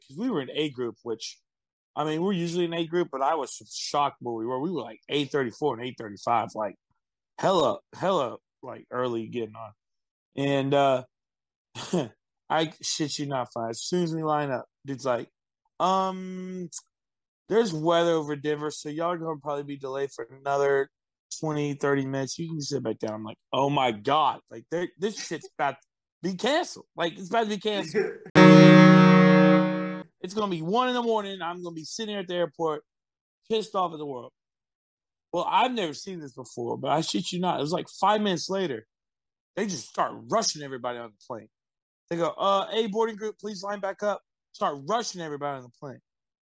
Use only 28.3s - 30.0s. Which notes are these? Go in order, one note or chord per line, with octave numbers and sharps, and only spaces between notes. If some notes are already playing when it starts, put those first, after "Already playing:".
D#3 F#3